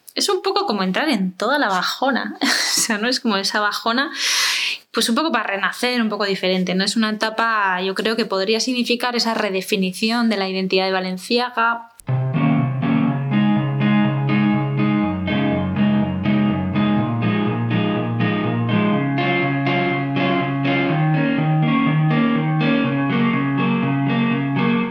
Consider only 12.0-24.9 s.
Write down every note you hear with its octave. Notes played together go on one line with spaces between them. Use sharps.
C3
D#3 F#3 A#3 C#4
C3
D#3 F#3 A#3 C#4
C#3
G#3 D#4
C#3
G#3 D#4
C#3
G#3 D#4
C#3
G#3 D#4
F#2
C#3 G#3 D#4
F#2
C#3 G#3 D#4
F#2
C#3 G#3 D#4
F#2
C#3 G#3 D#4
A#2
F3 G#3 D#4
A#2
F3 G#3 D#4
A#2
F3 G#3 D#4
A#2
F3 G#3 D#4
C#3
F#3 C#4 F4
C#3
F#3 C#4 F4
C#3
F#3 C#4 F4
C#3
F#3 C#4 F4
D#3
A#3 C#4
D#3
A#3 C#4
D#3
A#3 C#4
D#3
A#3 C#4
C#3
F#3 A#3
C#3
F#3 A#3
C#3
F#3 A#3
C#3
F#3 A#3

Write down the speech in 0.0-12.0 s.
Es un poco como entrar en toda la bajona, o sea, ¿no? Es como esa bajona pues un poco para renacer, un poco diferente. ¿no? Es una etapa, yo creo que podría significar esa redefinición de la identidad de Valenciaga,